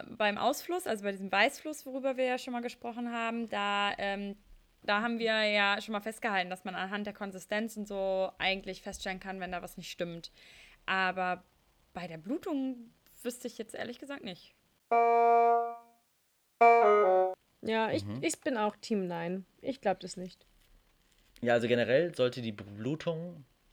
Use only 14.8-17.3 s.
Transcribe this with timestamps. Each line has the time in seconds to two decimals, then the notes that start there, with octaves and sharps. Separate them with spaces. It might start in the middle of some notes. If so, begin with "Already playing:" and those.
14.92 A#3
16.61 A#3
16.83 G#3
17.04 F#3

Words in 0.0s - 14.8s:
beim Ausfluss, also bei diesem Weißfluss, worüber wir ja schon mal gesprochen haben, da ähm, da haben wir ja schon mal festgehalten, dass man anhand der Konsistenz und so eigentlich feststellen kann, wenn da was nicht stimmt. Aber bei der Blutung wüsste ich jetzt ehrlich gesagt nicht.